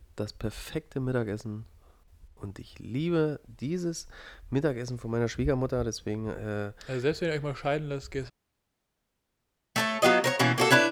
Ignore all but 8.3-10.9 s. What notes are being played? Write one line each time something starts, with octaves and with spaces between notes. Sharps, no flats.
A3 A4 C#5
F#3 B3 F4 D#5
A#4 C5 C#5
B2 E3 A#3 C#4
A#3 F#4 A4
D4 E4 B4 C#5